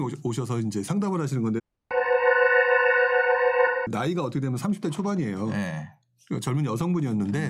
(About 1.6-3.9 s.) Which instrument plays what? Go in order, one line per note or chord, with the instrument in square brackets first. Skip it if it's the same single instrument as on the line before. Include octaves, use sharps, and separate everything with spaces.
[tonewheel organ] B4 C5 F#5 A5 A#5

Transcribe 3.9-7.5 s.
나이가 어떻게 되면 30대 초반이에요. 네. 젊은 여성분이었는데